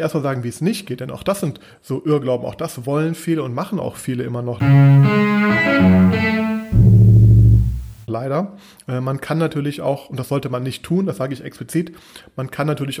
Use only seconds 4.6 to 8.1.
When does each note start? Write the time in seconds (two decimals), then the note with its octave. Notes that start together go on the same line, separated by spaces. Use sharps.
4.61 C#3
5.05 G#3
5.50 E4
5.66 C#4
5.80 F#2
6.13 A3
6.72 B1 A2